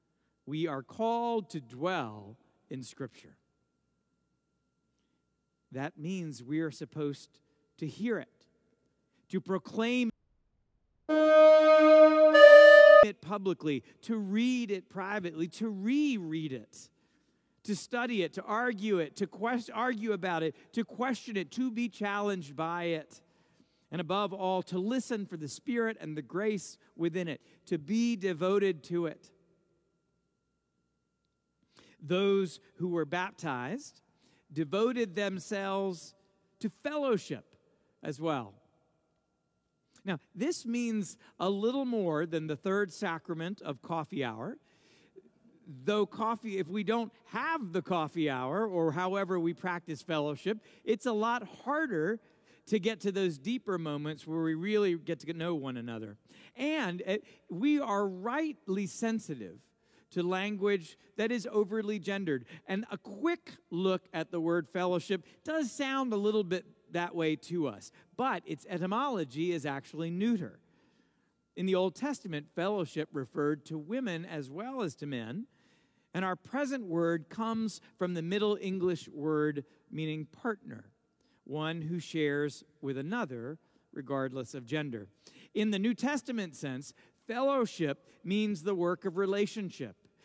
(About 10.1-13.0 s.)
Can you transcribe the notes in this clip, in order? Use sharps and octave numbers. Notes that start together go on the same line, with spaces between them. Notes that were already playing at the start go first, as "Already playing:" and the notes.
D#4
D5 D#5